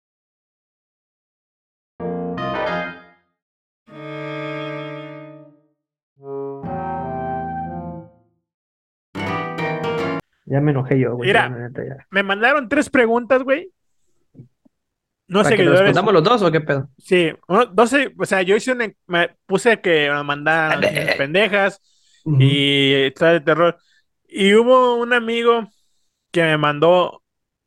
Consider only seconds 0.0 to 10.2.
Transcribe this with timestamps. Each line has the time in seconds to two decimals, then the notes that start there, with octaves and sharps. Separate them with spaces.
2.00 F2 A#3
2.37 C2 F4 D#5
2.54 D#4 G4 A4 B4 D5
2.66 F2 D#5 F5 G#5 G6
3.92 D3 D#4
6.19 C#3
6.63 E2 A2 F#3 G5
6.98 C3
7.61 F3
9.15 G2 E3 F#5
9.26 B3 G4
9.58 D#3 E3 G5
9.84 A#3
9.98 E3 C#4 F4